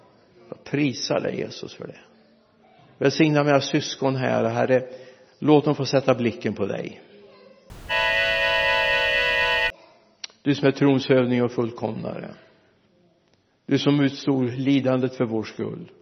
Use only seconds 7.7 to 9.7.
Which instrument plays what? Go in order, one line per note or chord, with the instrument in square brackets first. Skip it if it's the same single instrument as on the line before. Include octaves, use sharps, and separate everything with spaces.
[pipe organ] B4 C#5 D#5 E5 A5 B5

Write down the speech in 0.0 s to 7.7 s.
jag prisar dig Jesus för det. Välsigna mina syskon här herre. Låt dem få sätta blicken på dig.